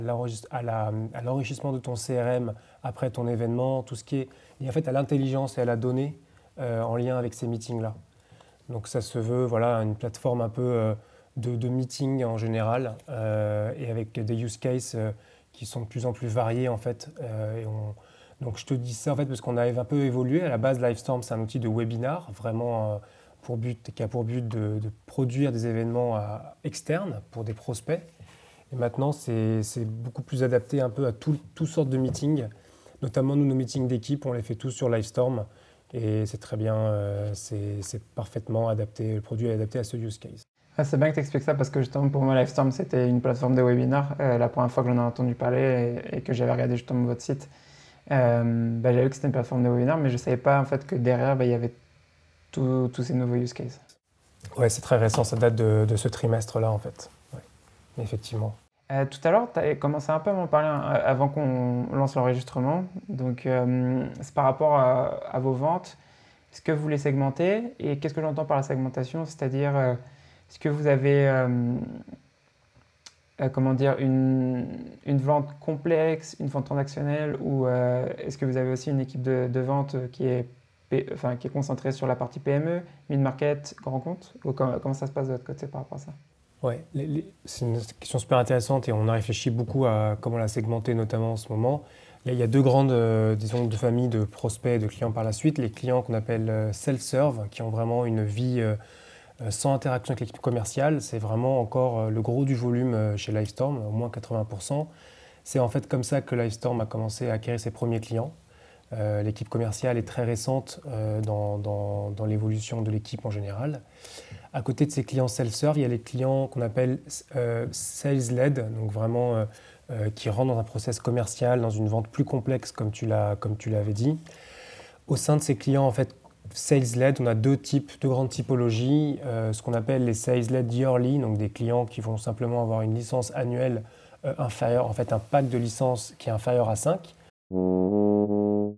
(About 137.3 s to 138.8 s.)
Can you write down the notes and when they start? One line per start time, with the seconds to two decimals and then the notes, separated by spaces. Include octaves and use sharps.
137.52 F#2
137.90 G#2
138.27 G#2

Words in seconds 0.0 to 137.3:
l'enrichissement de ton CRM après ton événement, tout ce qui est lié en fait à l'intelligence et à la donnée euh, en lien avec ces meetings-là. Donc ça se veut voilà, une plateforme un peu euh, de, de, meeting en général euh, et avec des use cases qui sont de plus en plus variés en fait. Donc je te dis ça en fait parce qu'on a un peu évolué. À la base, Livestorm, c'est un outil de webinar, vraiment pour but, qui a pour but de, produire des événements externes pour des prospects. Et maintenant, c'est beaucoup plus adapté un peu à toutes sortes de meetings. Notamment, nous, nos meetings d'équipe, on les fait tous sur Livestorm. Et c'est très bien, euh, c'est parfaitement adapté, le produit est adapté à ce use case. Ah, c'est bien que tu expliques ça parce que justement pour moi Livestorm c'était une plateforme de webinar. Euh, la première fois que j'en ai entendu parler et, que j'avais regardé justement votre site, euh, bah, j'avais vu que c'était une plateforme de webinar mais je ne savais pas en fait que derrière bah, il y avait tous ces nouveaux use cases Ouais, c'est très récent, ça date de, ce trimestre-là en fait. Effectivement. Euh, tout à l'heure, tu as commencé un peu à m'en parler hein, avant qu'on lance l'enregistrement. Donc, euh, c'est par rapport à, vos ventes. Est-ce que vous les segmentez Et qu'est-ce que j'entends par la segmentation? C'est-à-dire, euh, est-ce que vous avez comment dire, une, une, vente complexe, une vente transactionnelle Ou est-ce que vous avez aussi une équipe de, de vente qui est enfin, qui est concentré sur la partie PME, mid-market, grand compte comment, ça se passe de votre côté par rapport à ça? Oui, c'est une question super intéressante et on a réfléchi beaucoup à comment la segmenter, notamment en ce moment. Il y a, deux grandes euh, disons, familles de prospects et de clients par la suite. Les clients qu'on appelle euh, self-serve, qui ont vraiment une vie euh, sans interaction avec l'équipe commerciale. C'est vraiment encore le gros du volume chez Livestorm, au moins 80%. C'est en fait comme ça que Livestorm a commencé à acquérir ses premiers clients. Euh, l'équipe commerciale est très récente euh, dans, l'évolution de l'équipe en général. À côté de ces clients self-serve, il y a les clients qu'on appelle euh, sales-led, donc vraiment qui rentrent dans un process commercial, dans une vente plus complexe, comme tu l'avais dit. Au sein de ces clients, en fait, sales-led, on a deux types, deux grandes typologies. ce qu'on appelle les sales-led yearly, donc des clients qui vont simplement avoir une licence annuelle inférieure, en fait un pack de licences qui est inférieur à 5